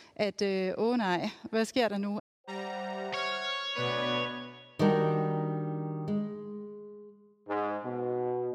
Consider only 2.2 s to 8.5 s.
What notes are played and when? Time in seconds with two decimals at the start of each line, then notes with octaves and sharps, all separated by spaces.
2.47 G3 C5 E5 F#5 A#5
3.14 C#5 F6
3.75 D2 B2 B3 B4 D5
4.79 D#3 G3 D4 D#4 F#4 A#4
6.08 G#3
7.48 G#2
7.84 B2